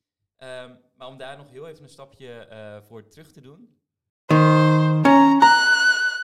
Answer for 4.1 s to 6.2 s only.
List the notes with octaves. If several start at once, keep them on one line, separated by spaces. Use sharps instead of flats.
D#3 C5
C#4 A#5
A#5 F#6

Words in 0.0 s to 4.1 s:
Ehm, maar om daar nog heel even een stapje eh, voor terug te doen.